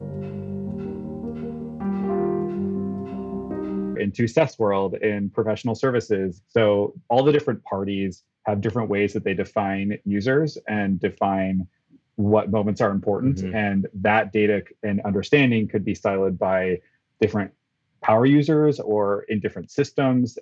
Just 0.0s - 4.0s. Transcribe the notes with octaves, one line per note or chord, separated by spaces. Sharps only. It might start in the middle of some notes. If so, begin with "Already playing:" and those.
Already playing: G1 A#4
G2
G2
G2
D#2
D#3
D#2
A#3
A#3
A#3
F2 G3 G4
A#3 G4
F4
D#3
G3
G2
C4
C3
C2
C2
C2 D#4
G3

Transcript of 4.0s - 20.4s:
into SES world in professional services. So all the different parties have different ways that they define users and define what moments are important. Mhm. And that data and understanding could be siloed by different power users or in different systems.